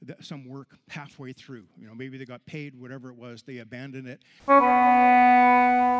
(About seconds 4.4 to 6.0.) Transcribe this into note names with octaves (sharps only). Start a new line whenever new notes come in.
C#4
B3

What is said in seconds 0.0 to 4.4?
some work halfway through? You know, maybe they got paid, whatever it was, they abandoned it